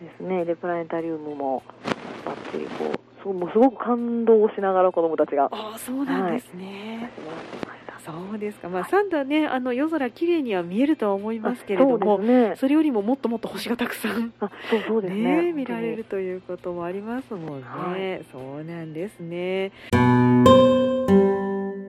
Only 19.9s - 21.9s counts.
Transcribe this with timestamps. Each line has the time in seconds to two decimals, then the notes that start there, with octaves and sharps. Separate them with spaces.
19.93 B2
20.46 C5
21.08 G3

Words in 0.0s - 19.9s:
すね。でプラネタリウムもバッチリこう。そうもうすごく感動しながら子どもたちが。あそうなんですね、はい、そうですか、まあ、サンダーね、あの夜空綺麗には見えるとは思いますけれども、そね、それよりももっともっと星がたくさんあそうそうですね、ね、見られるということもありますもんね、はい、そうなんですね。